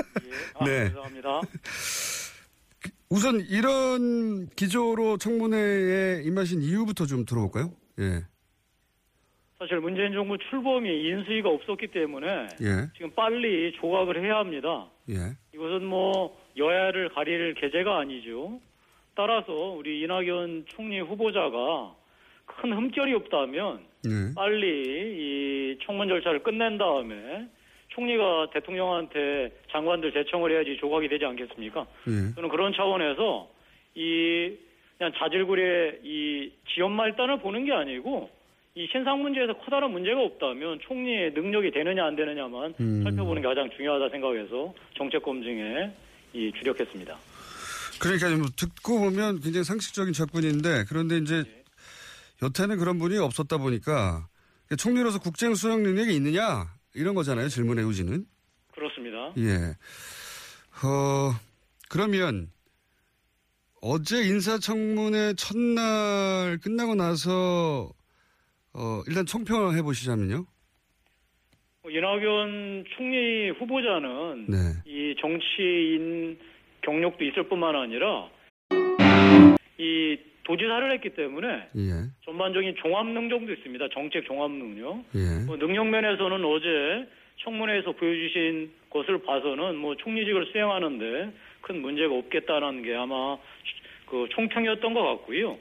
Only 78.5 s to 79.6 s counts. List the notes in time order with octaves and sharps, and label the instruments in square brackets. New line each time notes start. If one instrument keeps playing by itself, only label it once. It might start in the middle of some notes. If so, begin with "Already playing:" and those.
[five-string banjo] F#4
[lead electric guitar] G2 C3 [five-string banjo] D4 G4 D5
[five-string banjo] F#3 C4 E4 [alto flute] D4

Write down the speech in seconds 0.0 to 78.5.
예. 아, 네. 죄송합니다. 우선 이런 기조로 청문회에 임하신 이유부터 좀 들어볼까요? 예. 사실 문재인 정부 출범이 인수위가 없었기 때문에 예. 지금 빨리 조각을 해야 합니다. 예. 이것은 뭐 여야를 가릴 계제가 아니죠. 따라서 우리 이낙연 총리 후보자가 큰 흠결이 없다면 예. 빨리 이 청문 절차를 끝낸 다음에 총리가 대통령한테 장관들 제청을 해야지 조각이 되지 않겠습니까? 예. 저는 그런 차원에서 이 그냥 자질구레 이 지연 말단을 보는 게 아니고 이 신상 문제에서 커다란 문제가 없다면 총리의 능력이 되느냐 안 되느냐만 음. 살펴보는 게 가장 중요하다 생각해서 정책 검증에 이 주력했습니다. 그러니까 뭐 듣고 보면 굉장히 상식적인 접근인데 그런데 이제 여태는 그런 분이 없었다 보니까 총리로서 국정 수행 능력이 있느냐 이런 거잖아요. 질문의 요지는. 그렇습니다. 예. 어, 그러면 어제 인사청문회 첫날 끝나고 나서 어, 일단 총평을 해보시자면요. 뭐 이낙연 총리 후보자는 네. 이 정치인 경력도 있을 뿐만 아니라